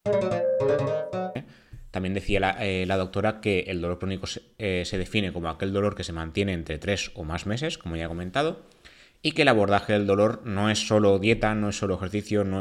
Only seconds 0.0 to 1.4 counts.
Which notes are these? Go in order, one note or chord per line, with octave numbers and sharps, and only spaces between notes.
G#3
G3
F#3
F3
C#3
D3
C#3
D#3
F#3